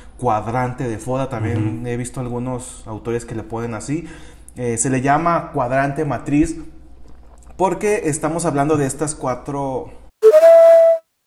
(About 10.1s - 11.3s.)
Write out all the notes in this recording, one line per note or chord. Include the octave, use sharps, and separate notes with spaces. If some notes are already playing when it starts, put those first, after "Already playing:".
A4
D#5
E5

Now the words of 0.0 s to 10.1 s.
cuadrante de FODA. También uh -huh. he visto algunos autores que le ponen así. Eh, se le llama cuadrante matriz porque estamos hablando de estas cuatro